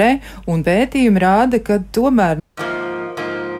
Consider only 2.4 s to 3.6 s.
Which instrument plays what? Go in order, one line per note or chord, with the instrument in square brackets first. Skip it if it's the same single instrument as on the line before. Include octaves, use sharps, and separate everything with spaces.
[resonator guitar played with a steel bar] G#2 F3 A#3
G#2 F3 A#3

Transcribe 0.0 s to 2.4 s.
re, un pētījumi rāda, ka tomēr